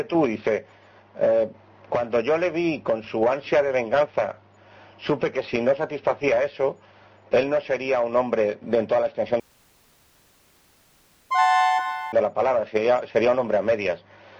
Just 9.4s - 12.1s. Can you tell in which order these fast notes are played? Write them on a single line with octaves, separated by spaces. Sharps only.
C6 F#5 A5